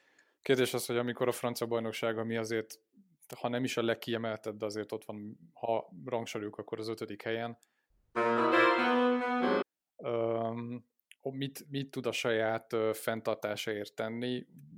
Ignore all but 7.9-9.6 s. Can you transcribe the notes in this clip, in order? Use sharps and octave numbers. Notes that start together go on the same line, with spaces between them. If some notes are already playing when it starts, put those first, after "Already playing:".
A#2
B2 E4
E4 F4 A#4 C5 D5
B3
B3
F2 G#2 F3 F#3 G4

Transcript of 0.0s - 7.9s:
Kérdés az, hogy amikor a francia bajnoksága mi azért, ha nem is a legkiemeltebb, de azért ott van, ha rangsorjuk, akkor az ötödik helyen,